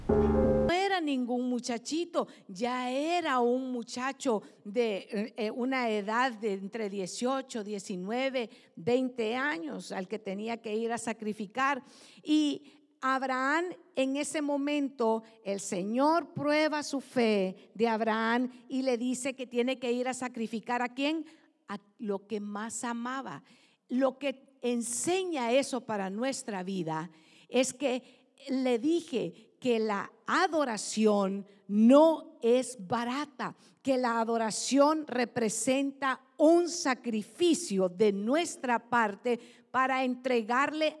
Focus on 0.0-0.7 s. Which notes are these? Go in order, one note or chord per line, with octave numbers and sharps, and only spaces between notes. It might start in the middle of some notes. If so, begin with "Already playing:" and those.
D2 G#4
G4
D3 G#4
C5
D2